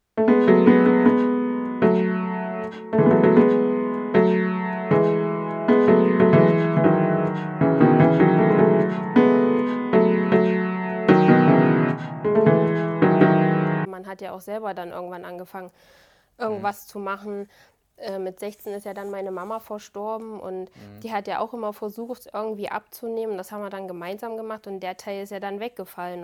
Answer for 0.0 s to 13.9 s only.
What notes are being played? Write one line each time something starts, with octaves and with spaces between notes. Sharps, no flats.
A3
G#3 B3
F#3 A3
G#3 B3
G#3 B3
G#3 B3
F#3 A3
A3
E3 G#3
B3
F#3 A3
F#3 A3
G#3 B3
F#3 A3
E3 G#3
G#3 B3
F#3 A3
F#3 A3
E3 G#3
E3
D#3 F#3
C#3 E3
B2 D#3
C#3 E3
D#3 F#3
A3
G#3
F#3 A3
G#3 B3
F#3 A3
F#3 A3
D#3 F#3
B2 D#3
C#3 E3
G#3
A3
E3 G#3
D#3 F#3
D#3 F#3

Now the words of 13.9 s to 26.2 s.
Man hat ja auch selber dann irgendwann angefangen, irgendwas mhm. zu machen. Äh, mit 16 ist ja dann meine Mama verstorben und mhm. die hat ja auch immer versucht, irgendwie abzunehmen. Das haben wir dann gemeinsam gemacht und der Teil ist ja dann weggefallen.